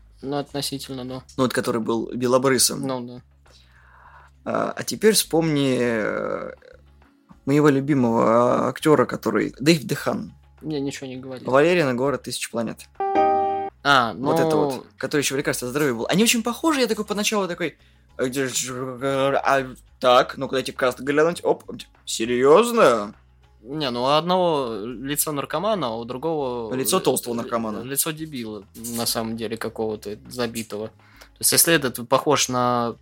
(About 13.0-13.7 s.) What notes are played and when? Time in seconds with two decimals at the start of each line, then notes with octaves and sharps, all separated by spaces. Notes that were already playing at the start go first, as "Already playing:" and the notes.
Already playing: G4
13.15 D#4 G4